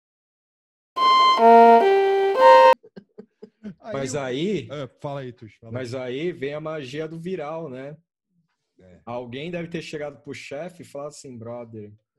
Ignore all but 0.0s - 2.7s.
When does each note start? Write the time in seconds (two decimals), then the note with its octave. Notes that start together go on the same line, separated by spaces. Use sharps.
0.99 C6
1.41 A#3
1.83 G4
2.38 C5 A#5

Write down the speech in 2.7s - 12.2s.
Aí mas aí. É, fala aí, Tuxo. Mas aí vem a magia do viral, né? É. Alguém deve ter chegado pro chefe e falado assim, brother,